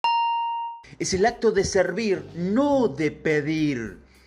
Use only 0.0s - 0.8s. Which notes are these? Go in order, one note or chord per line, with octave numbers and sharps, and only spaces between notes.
A#5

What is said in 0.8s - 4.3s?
Es el acto de servir, no de pedir.